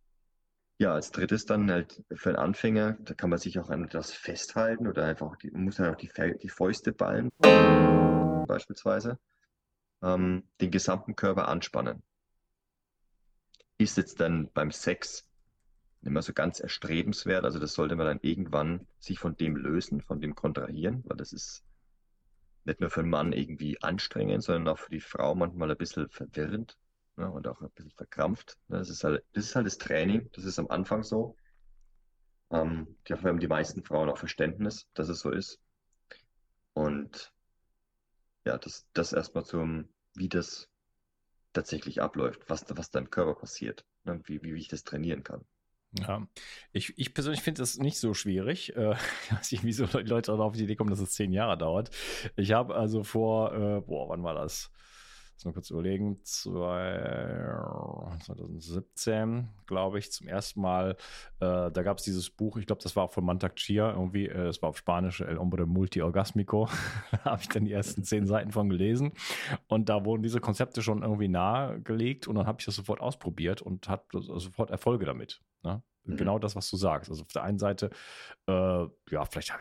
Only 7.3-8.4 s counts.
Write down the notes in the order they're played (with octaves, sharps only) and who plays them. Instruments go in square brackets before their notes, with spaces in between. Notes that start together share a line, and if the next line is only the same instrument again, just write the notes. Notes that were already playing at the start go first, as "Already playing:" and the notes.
[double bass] E2 D#3 [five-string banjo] G#3 A3 C4